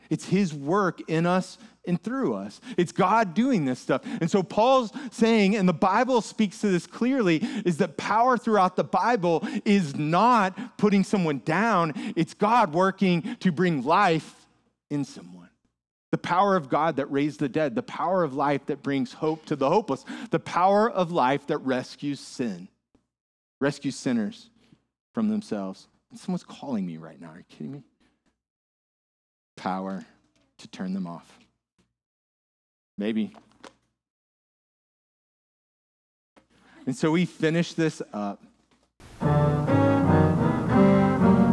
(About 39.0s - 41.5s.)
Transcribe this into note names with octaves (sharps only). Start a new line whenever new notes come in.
A#1 E2 D3
G#2 B2 D#3 C#4
F#2 B2 D3 D#3 F3
E2 A2 C3 D#3 E3
D2 G2 D3 G3 C4
F1 C#2 A2 F#3 G3 A#3